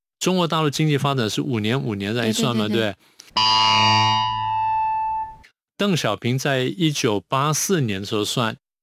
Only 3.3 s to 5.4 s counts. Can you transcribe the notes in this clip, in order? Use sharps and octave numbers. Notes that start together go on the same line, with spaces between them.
A5 B5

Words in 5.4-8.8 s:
邓小平在一九八四年的时候算，